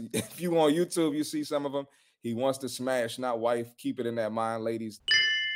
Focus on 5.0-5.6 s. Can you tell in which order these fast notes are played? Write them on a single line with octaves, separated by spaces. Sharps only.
F#7 A6 C7